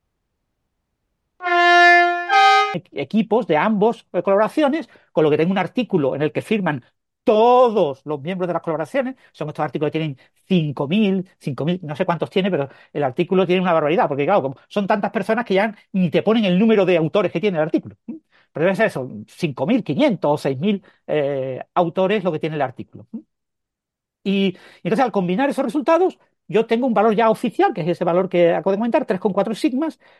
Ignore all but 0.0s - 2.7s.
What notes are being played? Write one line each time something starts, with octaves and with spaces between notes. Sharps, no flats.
F4
G#4 G5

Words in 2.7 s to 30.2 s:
equipos de ambos colaboraciones, con lo que tengo un artículo en el que firman todos los miembros de las colaboraciones. Son estos artículos que tienen 5.000, 5.000, no sé cuántos tiene, pero el artículo tiene una barbaridad, porque claro, son tantas personas que ya ni te ponen el número de autores que tiene el artículo. Pero debe ser eso, 5.500 o 6.000 eh, autores lo que tiene el artículo. Y, entonces al combinar esos resultados, yo tengo un valor ya oficial, que es ese valor que acabo de comentar, 3,4 sigmas,